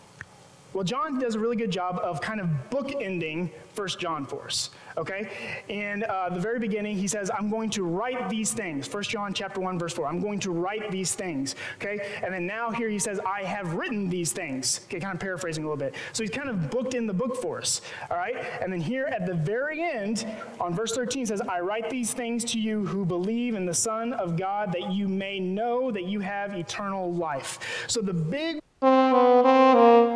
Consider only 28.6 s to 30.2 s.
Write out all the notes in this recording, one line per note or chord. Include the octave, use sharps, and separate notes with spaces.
C4
B3
C4
A#3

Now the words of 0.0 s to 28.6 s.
Well, John does a really good job of kind of bookending First John for us. Okay, and uh, the very beginning he says, "I'm going to write these things." First John chapter one verse four. I'm going to write these things. Okay, and then now here he says, "I have written these things." Okay, kind of paraphrasing a little bit. So he's kind of booked in the book for us. All right, and then here at the very end, on verse 13 he says, "I write these things to you who believe in the Son of God, that you may know that you have eternal life." So the big